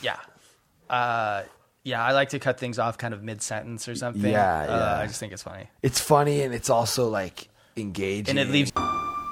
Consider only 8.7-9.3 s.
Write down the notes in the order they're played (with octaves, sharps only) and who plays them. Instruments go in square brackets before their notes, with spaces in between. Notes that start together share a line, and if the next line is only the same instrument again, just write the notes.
[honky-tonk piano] D6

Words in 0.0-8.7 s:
Yeah. Uh, yeah. I like to cut things off kind of mid sentence or something. Yeah, Uh, yeah. I just think it's funny, It's funny and it's also like engaging, and it leaves